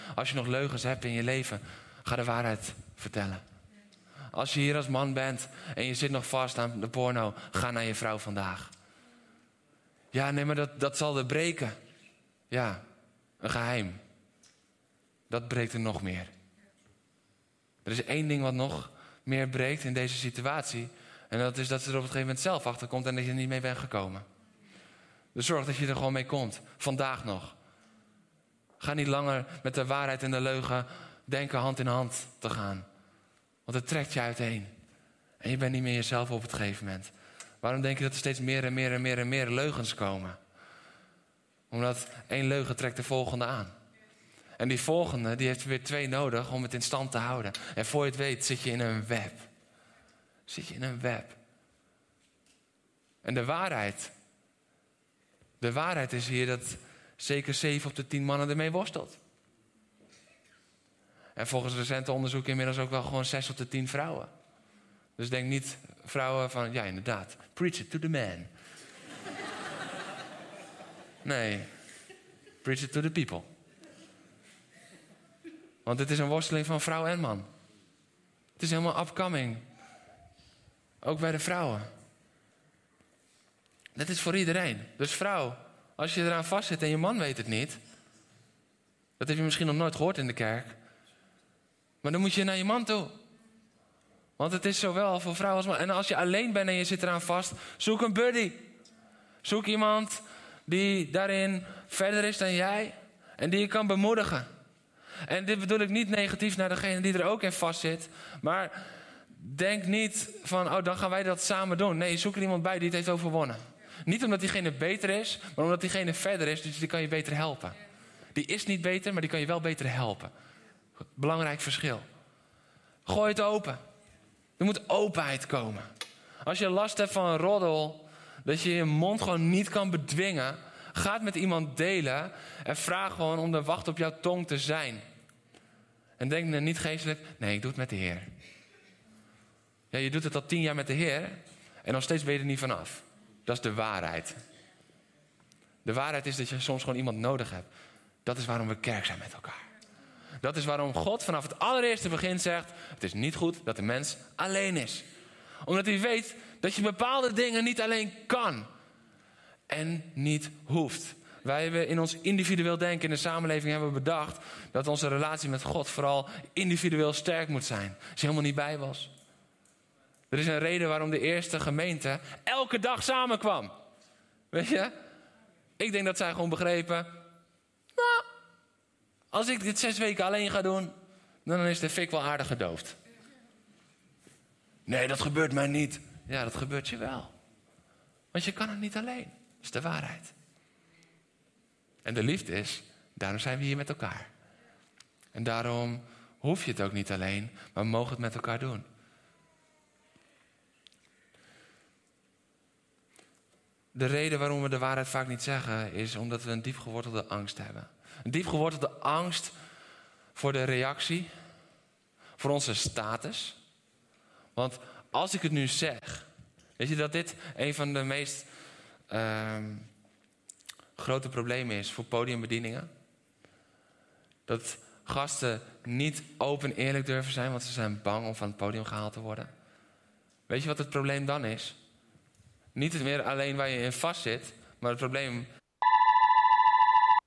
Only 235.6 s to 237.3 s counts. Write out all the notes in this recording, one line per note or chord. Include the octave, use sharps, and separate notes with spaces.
A5 B5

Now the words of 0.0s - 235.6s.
Als je nog leugens hebt in je leven, ga de waarheid vertellen. Als je hier als man bent en je zit nog vast aan de porno, ga naar je vrouw vandaag. Ja, nee, maar dat, dat zal er breken. Ja, een geheim. Dat breekt er nog meer. Er is één ding wat nog meer breekt in deze situatie. En dat is dat ze er op een gegeven moment zelf achter komt en dat je er niet mee bent gekomen. Dus zorg dat je er gewoon mee komt. Vandaag nog. Ga niet langer met de waarheid en de leugen denken hand in hand te gaan. Want het trekt je uiteen. En je bent niet meer jezelf op het gegeven moment. Waarom denk je dat er steeds meer en meer en meer en meer leugens komen? Omdat één leugen trekt de volgende aan. En die volgende die heeft weer twee nodig om het in stand te houden. En voor je het weet zit je in een web. Zit je in een web. En de waarheid. De waarheid is hier dat zeker zeven op de tien mannen ermee worstelt. En volgens recente onderzoek inmiddels ook wel gewoon zes op de tien vrouwen. Dus denk niet vrouwen van, ja inderdaad, preach it to the man. nee, preach it to the people. Want het is een worsteling van vrouw en man. Het is helemaal upcoming. Ook bij de vrouwen. Dat is voor iedereen. Dus vrouw, als je eraan vastzit en je man weet het niet. Dat heb je misschien nog nooit gehoord in de kerk. Maar dan moet je naar je man toe. Want het is zowel voor vrouw als man. En als je alleen bent en je zit eraan vast, zoek een buddy. Zoek iemand die daarin verder is dan jij en die je kan bemoedigen. En dit bedoel ik niet negatief naar degene die er ook in vast zit, maar denk niet van, oh dan gaan wij dat samen doen. Nee, zoek er iemand bij die het heeft overwonnen. Niet omdat diegene beter is, maar omdat diegene verder is, dus die kan je beter helpen. Die is niet beter, maar die kan je wel beter helpen. Belangrijk verschil. Gooi het open. Er moet openheid komen. Als je last hebt van een roddel, dat je je mond gewoon niet kan bedwingen, ga het met iemand delen en vraag gewoon om de wacht op jouw tong te zijn. En denk niet geestelijk, nee, ik doe het met de Heer. Ja, je doet het al tien jaar met de Heer en nog steeds ben je er niet vanaf. Dat is de waarheid. De waarheid is dat je soms gewoon iemand nodig hebt. Dat is waarom we kerk zijn met elkaar. Dat is waarom God vanaf het allereerste begin zegt: Het is niet goed dat de mens alleen is. Omdat hij weet dat je bepaalde dingen niet alleen kan en niet hoeft. Wij hebben in ons individueel denken in de samenleving hebben we bedacht dat onze relatie met God vooral individueel sterk moet zijn. Als je helemaal niet bij was. Er is een reden waarom de eerste gemeente elke dag samenkwam. Weet je? Ik denk dat zij gewoon begrepen. Als ik dit zes weken alleen ga doen, dan is de fik wel aardig gedoofd. Nee, dat gebeurt mij niet. Ja, dat gebeurt je wel. Want je kan het niet alleen. Dat is de waarheid. En de liefde is, daarom zijn we hier met elkaar. En daarom hoef je het ook niet alleen, maar we mogen het met elkaar doen. De reden waarom we de waarheid vaak niet zeggen, is omdat we een diep gewortelde angst hebben. Een diep gewortelde angst voor de reactie, voor onze status. Want als ik het nu zeg, weet je dat dit een van de meest ehm, grote problemen is voor podiumbedieningen? Dat gasten niet open eerlijk durven zijn, want ze zijn bang om van het podium gehaald te worden. Weet je wat het probleem dan is? Niet meer alleen waar je in vast zit, maar het probleem